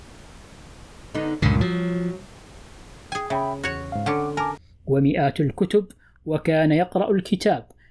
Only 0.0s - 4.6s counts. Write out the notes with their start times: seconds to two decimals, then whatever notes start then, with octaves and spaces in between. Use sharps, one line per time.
1.15 D3 B3 D#4
1.42 C#2 G2 A#2 D3
1.61 F3 F#3
3.12 G#4 G5 G#5
3.30 C#3 E5 G5 B5
3.64 E2 F#4 C#5
3.92 G#2 F5
4.06 D3 C#4 F#5 D6
4.37 A#4 G#5 A5 D6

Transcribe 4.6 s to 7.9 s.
ومئات الكتب وكان يقرأ الكتاب